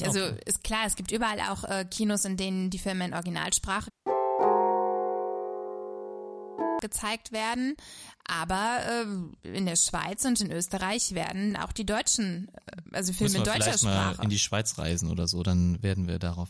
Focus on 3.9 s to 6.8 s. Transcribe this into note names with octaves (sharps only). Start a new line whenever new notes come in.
G4 A4 C5 E5
G#3 F#4 A#4
E4 A4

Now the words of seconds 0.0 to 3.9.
Also ist klar, es gibt überall auch äh, Kinos, in denen die Filme in Originalsprache